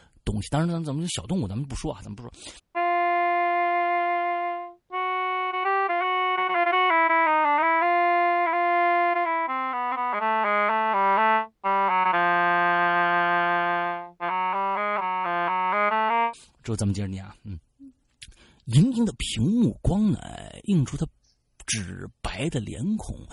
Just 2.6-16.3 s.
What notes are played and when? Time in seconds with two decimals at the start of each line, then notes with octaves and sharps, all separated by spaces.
2.76 F4
4.93 F#4
5.53 F#4
5.65 G4
5.89 F4
6.02 F#4
6.37 F#4
6.48 F#4
6.55 F4
6.66 F4
6.73 F#4
6.90 E4
7.09 E4
7.26 D#4
7.44 D4
7.58 D#4
7.63 E4
7.81 F4
8.46 E4
8.52 F4
9.15 F4
9.25 E4
9.48 C4
9.73 B3
9.92 C4
9.96 B3
10.14 G#3
10.20 A3
10.45 G#3
10.70 A3
10.94 G3
11.17 A3
11.65 G3
11.89 F#3
12.05 F#3
12.13 F3
14.21 F3
14.29 F#3
14.54 G3
14.77 G#3
14.97 G3
15.01 F#3
15.25 F3
15.48 F#3
15.73 G#3
15.91 A3
16.10 A#3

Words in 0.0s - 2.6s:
东西。当然，咱咱们小动物咱们不说啊，咱们不说。